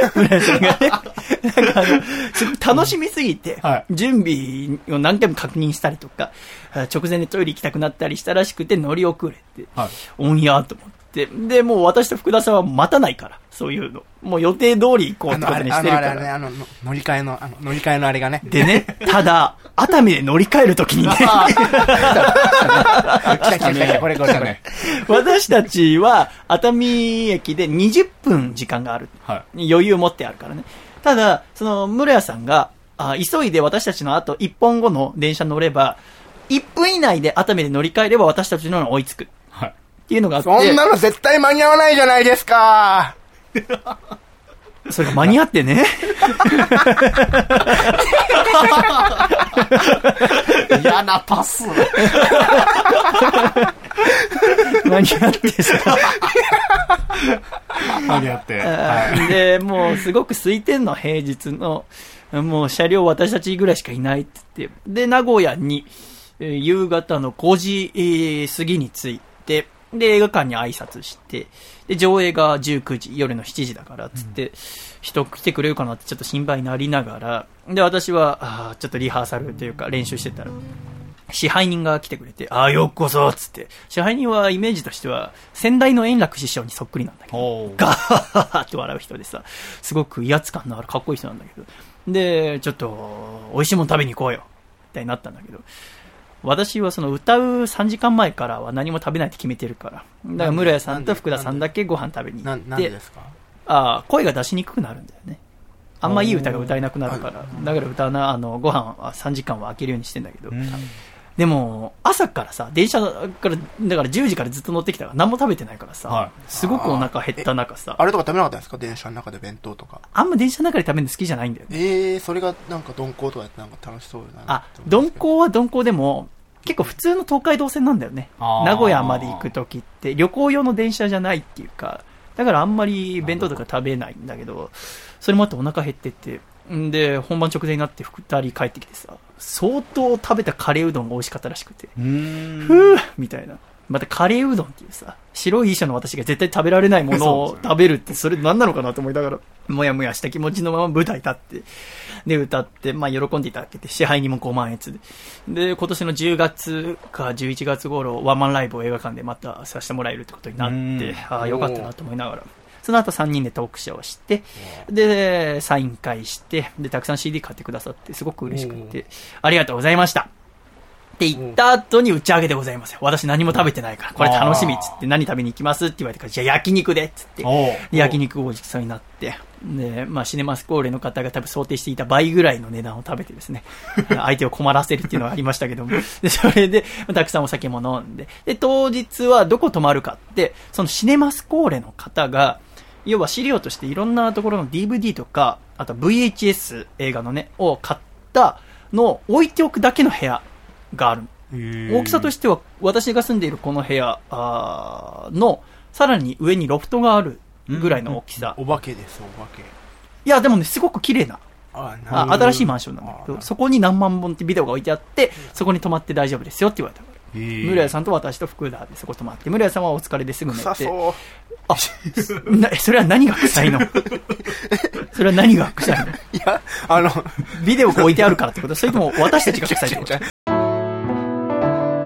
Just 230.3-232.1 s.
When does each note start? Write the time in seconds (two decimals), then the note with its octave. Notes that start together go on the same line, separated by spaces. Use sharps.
230.47 A2 F#3 A3 E4
231.04 B2 B3
231.50 D4
231.61 D3 B3 E4
231.80 D4